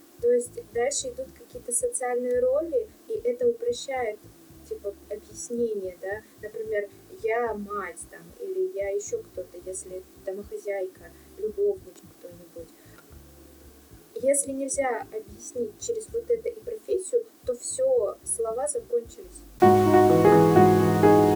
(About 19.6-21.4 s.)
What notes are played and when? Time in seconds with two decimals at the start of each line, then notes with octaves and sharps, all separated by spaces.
19.62 G#2 F#4
19.86 D#4
19.94 F#4
20.10 E3
20.25 G#4
20.32 E3
20.56 G#2 F#4
20.80 E3
21.03 D#4 G#4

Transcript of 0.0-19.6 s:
то есть дальше идут какие-то социальные роли, и это упрощает типа объяснение, да, например, я мать там, или я еще кто-то, если домохозяйка, любовник кто-нибудь. Если нельзя объяснить через вот это и профессию, то все, слова закончились.